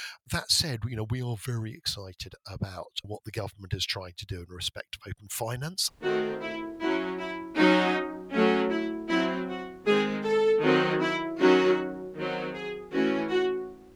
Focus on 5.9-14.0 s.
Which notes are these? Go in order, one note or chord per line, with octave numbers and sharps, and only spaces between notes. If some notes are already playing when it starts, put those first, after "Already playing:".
D#3 A3 C4 F#4
E4
F#3 C#4 E4
E4
F#3 C#4 D#4
F#3 A3 C#4
E4
F#3 C4 E4
F#4
D#3 G#3 C4 G#4
A4
D#3 F#3 C4
E4
D#3 F#3 C#4 F#4
D#3 F#3 C4
G#4
E3 A3 C#4 F#4
F#4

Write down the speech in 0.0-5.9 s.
That said, you know, we are very excited about what the government is trying to do in respect of open finance.